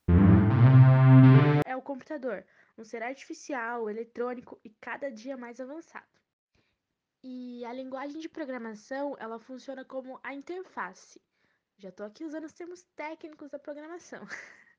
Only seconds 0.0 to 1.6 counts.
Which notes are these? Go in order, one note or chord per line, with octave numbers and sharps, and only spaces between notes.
F2
G2
A2
C3
A#2
C3
C3
D3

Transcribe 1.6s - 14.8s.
é o computador, um ser artificial, eletrônico e cada dia mais avançado. E a linguagem de programação, ela funciona como a interface. Já estou aqui usando os termos técnicos da programação.